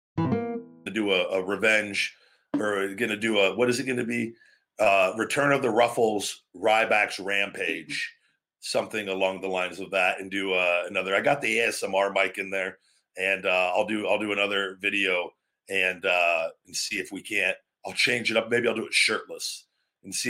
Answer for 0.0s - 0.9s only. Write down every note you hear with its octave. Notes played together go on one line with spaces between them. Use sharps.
E3
C3
A#3